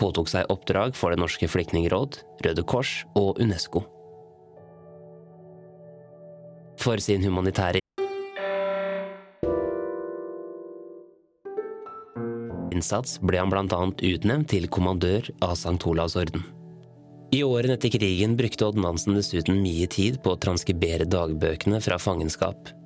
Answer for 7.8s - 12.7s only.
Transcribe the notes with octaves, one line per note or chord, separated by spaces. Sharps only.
G4
F#3 D5
E4 F4 G4 A#4 B4 D5
G4
A4
E6
A#2
F1